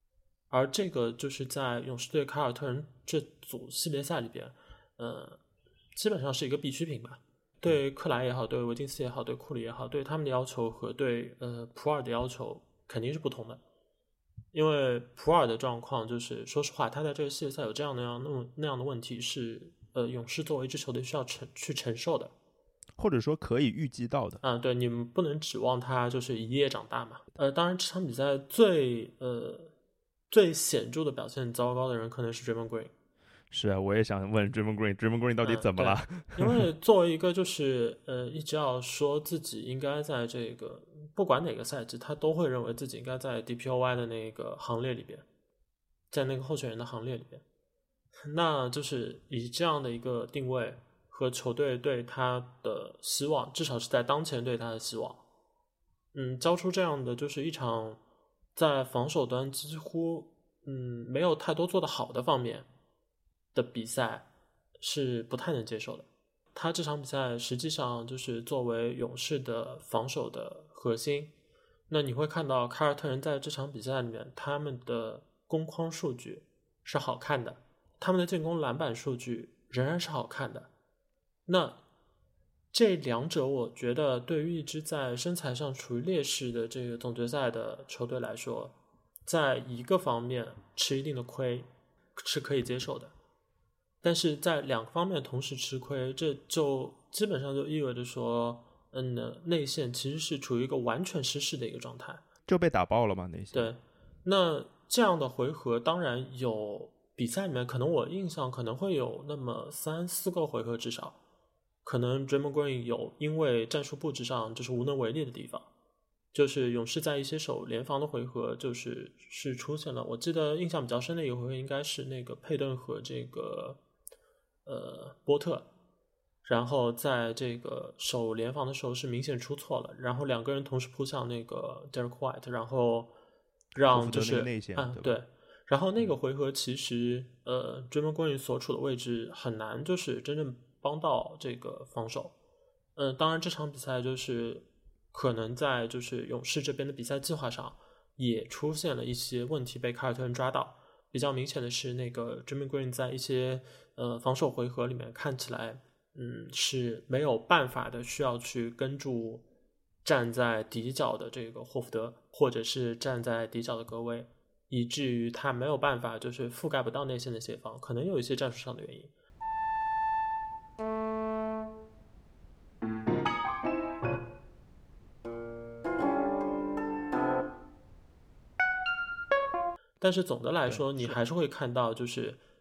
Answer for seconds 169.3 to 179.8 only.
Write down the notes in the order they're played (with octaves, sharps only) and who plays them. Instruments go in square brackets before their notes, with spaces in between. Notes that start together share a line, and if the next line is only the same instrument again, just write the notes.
[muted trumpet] A5
A3
[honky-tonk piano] A2
G#2 C#3 F3 F#3 A#3
G#5 A#5 D#6 G#6 C#7 F#7
G5 C6 D6
C4 D#4 E4 G#5 E7
F#1 C2 F4 C#5 F#6 D#7
[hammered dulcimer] A#2
E3 F4 C5
D3 G3 C#4
C5
A4
C3 F3 B3 D4
[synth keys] F#5
F6
C#5
F4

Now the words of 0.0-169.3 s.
而这个就是在勇士队凯尔特人这组系列赛里边，呃，基本上是一个必需品吧。对克莱也好，对维金斯也好，对库里也好，对他们的要求和对呃普尔的要求肯定是不同的。因为普尔的状况就是，说实话，他在这个系列赛有这样那样那么那样的问题是，呃，勇士作为一支球队需要承去承受的。或者说可以预计到的。啊，对，你们不能指望他就是一夜长大嘛。呃，当然这场比赛最呃 最显著的表现糟糕的人可能是 Draymond Green，是啊，我也想问 Draymond Green，Draymond Green 到底嗯怎么了？因为作为一个就是呃一直要说自己应该在这个 不管哪个赛季，他都会认为自己应该在 DPOY 的那个行列里边，在那个候选人的行列里边，那就是以这样的一个定位和球队对他的希望，至少是在当前对他的希望，嗯，交出这样的就是一场在防守端几乎嗯没有太多做得好的方面的比赛是不太能接受的。他这场比赛实际上就是作为勇士的防守的核心，那你会看到凯尔特人在这场比赛里面，他们的攻框数据是好看的，他们的进攻篮板数据仍然是好看的。那这两者，我觉得对于一支在身材上处于劣势的这个总决赛的球队来说，在一个方面吃一定的亏是可以接受的。但是在两个方面同时吃亏，这就基本上就意味着说，嗯，内线其实是处于一个完全失势的一个状态。就被打爆了吗？内线对，那这样的回合当然有比赛里面，可能我印象可能会有那么三四个回合至少，可能 Draymond Green 有因为战术布置上就是无能为力的地方，就是勇士在一些手联防的回合，就是是出现了，我记得印象比较深的一个回合应该是那个佩顿和这个呃波特。然后在这个守联防的时候是明显出错了，然后两个人同时扑向那个 Derek White，然后 让就是那个内线啊对对，然后那个回合其实呃 Draymond Green 所处的位置很难就是真正帮到这个防守，嗯、呃，当然这场比赛就是可能在就是勇士这边的比赛计划上也出现了一些问题被凯尔特人抓到，比较明显的是那个 Draymond Green 在一些 呃防守回合里面看起来。嗯，是没有办法的，需要去跟住站在底角的这个霍福德，或者是站在底角的格威，以至于他没有办法就是覆盖不到内线的协防，可能有一些战术上的原因。